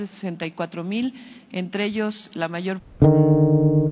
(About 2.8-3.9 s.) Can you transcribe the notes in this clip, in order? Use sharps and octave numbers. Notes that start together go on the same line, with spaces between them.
D3 D#3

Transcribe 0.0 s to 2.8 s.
64.000, entre ellos la mayor